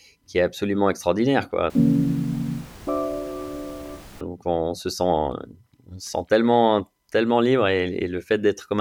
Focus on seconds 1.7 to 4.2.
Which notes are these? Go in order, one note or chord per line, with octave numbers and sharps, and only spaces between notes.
C#3 E3 F3 A#3 C#4
D4 F#4 C5 D5 E5 D6